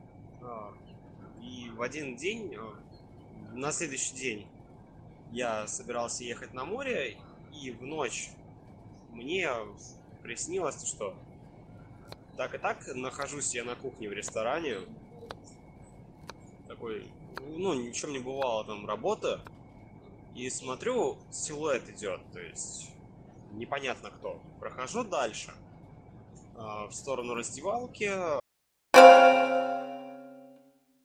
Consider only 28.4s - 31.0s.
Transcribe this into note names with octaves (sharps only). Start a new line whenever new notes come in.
C#3 C4 F5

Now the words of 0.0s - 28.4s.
Э, и в один день, э, на следующий день, я собирался ехать на море, и в ночь мне приснилось, что так и так нахожусь я на кухне в ресторане. Такой, ну, ничем не бывало там работа. И смотрю, силуэт идет, то есть непонятно кто. Прохожу дальше. А, в сторону раздевалки,